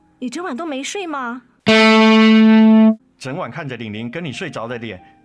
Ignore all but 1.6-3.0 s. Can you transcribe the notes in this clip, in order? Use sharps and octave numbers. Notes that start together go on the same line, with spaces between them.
A3